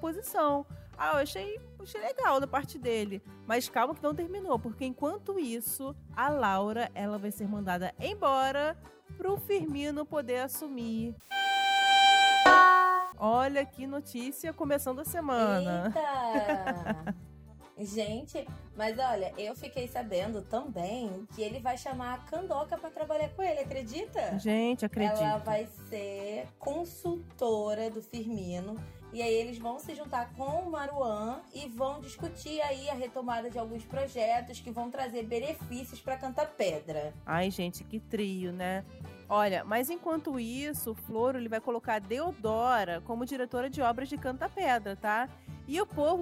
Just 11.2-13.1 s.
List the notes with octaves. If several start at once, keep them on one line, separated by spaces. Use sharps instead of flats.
G5
F#4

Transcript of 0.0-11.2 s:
posição. Ah, eu achei, achei legal da parte dele. Mas calma que não terminou, porque enquanto isso, a Laura, ela vai ser mandada embora pro Firmino poder assumir.